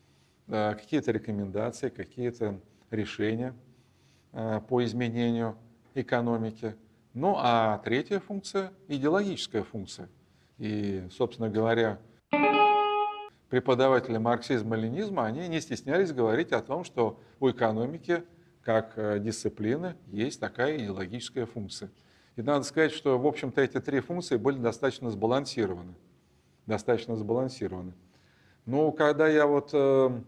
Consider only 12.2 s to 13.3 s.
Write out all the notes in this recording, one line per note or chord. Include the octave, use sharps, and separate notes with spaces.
D4
G#4
G#4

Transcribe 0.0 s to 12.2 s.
какие-то рекомендации, какие-то решения э, по изменению экономики. Ну а третья функция– идеологическая функция. И, собственно говоря,